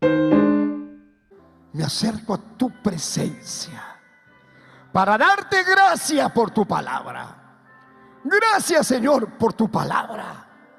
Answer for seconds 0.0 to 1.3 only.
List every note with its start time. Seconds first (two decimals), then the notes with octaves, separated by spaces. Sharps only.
0.02 D#3 C5
0.31 G#3 D4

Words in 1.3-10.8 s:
me acerco a tu presencia para darte gracias por tu palabra. Gracias Señor por tu palabra.